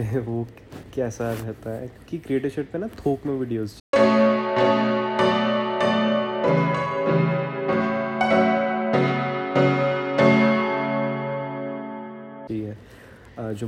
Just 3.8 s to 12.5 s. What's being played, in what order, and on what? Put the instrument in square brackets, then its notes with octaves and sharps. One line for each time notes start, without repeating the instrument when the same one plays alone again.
[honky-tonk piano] B2 A3 C#4 C#5
B2 A3 C#4
B2 F#3 A3 D5
B2 F#3 A3 D5
C#3 E3 G3 C#4 B4
C#5
C#3 E3 G3 C#4
A2 F#3 C#4
F#5
A2 F#3 C#4 E5
C#3 F#3 B3
C#3 F#3 B3
C#3 F#3 A3 C#4